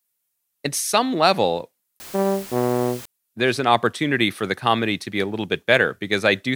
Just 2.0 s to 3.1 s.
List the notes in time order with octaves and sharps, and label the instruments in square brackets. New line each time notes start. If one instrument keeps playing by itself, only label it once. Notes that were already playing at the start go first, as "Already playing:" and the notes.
[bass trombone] G3
B2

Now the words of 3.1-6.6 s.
there's an opportunity for the comedy to be a little bit better because I do